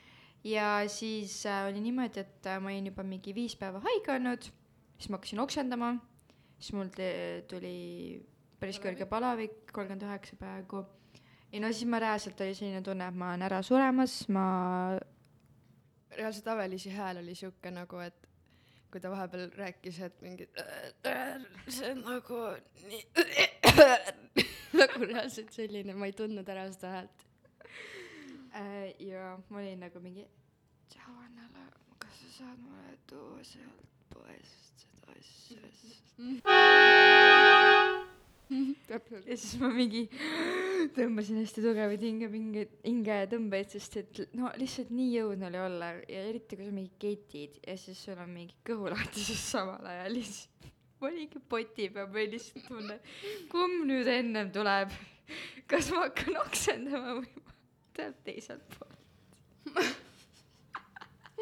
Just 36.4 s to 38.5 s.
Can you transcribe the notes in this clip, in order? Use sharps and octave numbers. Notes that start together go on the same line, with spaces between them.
F#4 G#4 G5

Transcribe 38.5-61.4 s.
täpselt. ja siis ma mingi tõmbasin hästi tugevaid hingepingeid, hingetõmbeid, sest et no lihtsalt nii jõudnud oli olla ja eriti kui sa mingi ketid ja siis sul on mingi kõhulahtisus samal ajal ja siis ma olingi poti peal, ma olin lihtsalt tunne, kumb nüüd ennem tuleb. kas ma hakkan oksendama või ma tuleb teiselt poolt.